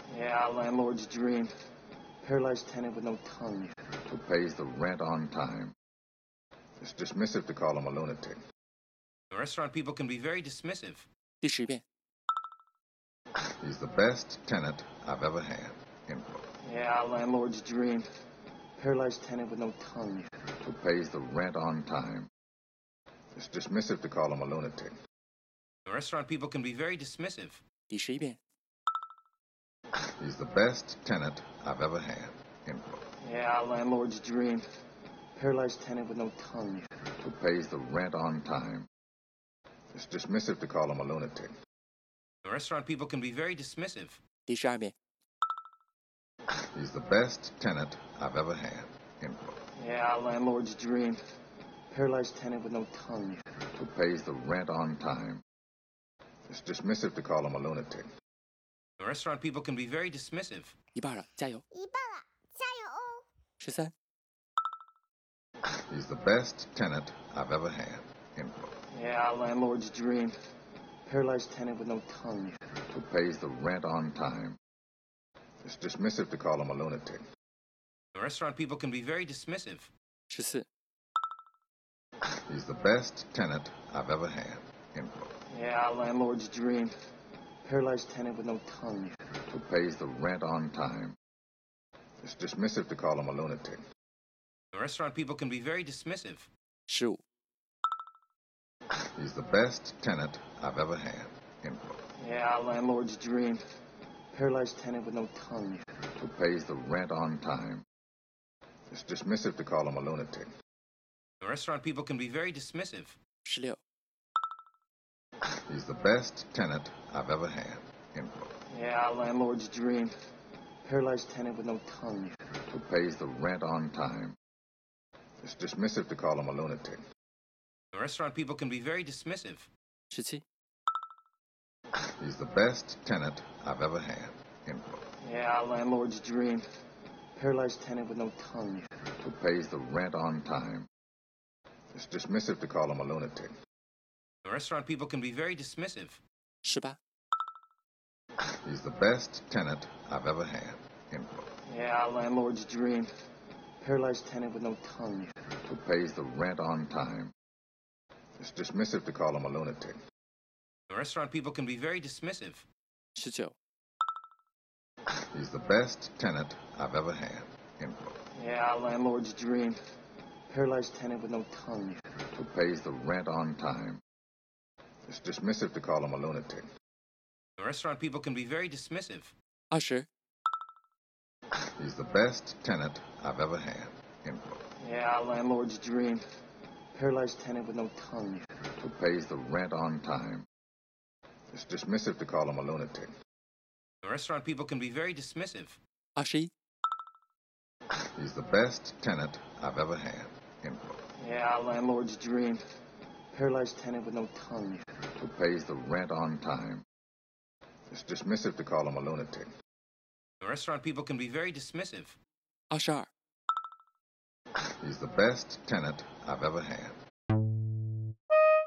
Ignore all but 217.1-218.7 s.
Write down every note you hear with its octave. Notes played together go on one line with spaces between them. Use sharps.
A2
D#5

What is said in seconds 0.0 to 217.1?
Yeah, landlord's dream. Paralyzed tenant with no tongue. Who pays the rent on time. It's dismissive to call him a lunatic. Restaurant people can be very dismissive. 第十遍，He's the best tenant I've ever had. End quote. Yeah, landlord's dream. Paralyzed tenant with no tongue. Who pays the rent on time. It's dismissive to call him a lunatic. Restaurant people can be very dismissive. 第十一遍，He's the best tenant I've ever had. End quote. Yeah, landlord's dream. Paralyzed tenant with no tongue. Who pays the rent on time. It's dismissive to call him a lunatic. Restaurant people can be very dismissive. 第十二遍，He's the best tenant I've ever had. End quote. Yeah, landlord's dream. Paralyzed tenant with no tongue. Who pays the rent on time. It's dismissive to call him a lunatic. Restaurant people can be very dismissive. 一半了，加油！一半了，加油哦！十三、He's the best tenant I've ever had. End quote. Yeah, landlord's dream. Paralyzed tenant with no tongue. Who pays the rent on time. It's dismissive to call him a lunatic. Restaurant people can be very dismissive. 十四、He's the best tenant I've ever had. End quote. Yeah, landlord's dream. Paralyzed tenant with no tongue. Who pays the rent on time. It's dismissive to call him a lunatic. Restaurant people can be very dismissive. 十五、He's the best tenant I've ever had. End quote. Yeah, landlord's dream. Paralyzed tenant with no tongue. Who pays the rent on time. It's dismissive to call him a lunatic. Restaurant people can be very dismissive. 十六、He's the best tenant I've ever had. End quote. Yeah, landlord's dream. Paralyzed tenant with no tongue. Who pays the rent on time. It's dismissive to call him a lunatic. Restaurant people can be very dismissive. 十七、He's the best tenant I've ever had. End quote. Yeah, landlord's dream. Paralyzed tenant with no tongue. Who pays the rent on time. It's dismissive to call him a lunatic. Restaurant people can be very dismissive. 是吧? He's the best tenant I've ever had. Yeah, landlord's dream. Paralyzed tenant with no tongue. Who pays the rent on time. It's dismissive to call him a lunatic. Restaurant people can be very dismissive. 19. He's the best tenant I've ever had. Yeah, landlord's dream. Paralyzed tenant with no tongue. Who pays the rent on time. It's dismissive to call him a lunatic. Restaurant people can be very dismissive. Usher. He's the best tenant I've ever had. Yeah, landlord's dream. Paralyzed tenant with no tongue. Who pays the rent on time. It's dismissive to call him a lunatic. Restaurant people can be very dismissive. Ashi. He's the best tenant I've ever had. End quote. Yeah, landlord's dream. Paralyzed tenant with no tongue. Who pays the rent on time. It's dismissive to call him a lunatic. Restaurant people can be very dismissive. Ashar. He's the best tenant I've ever had.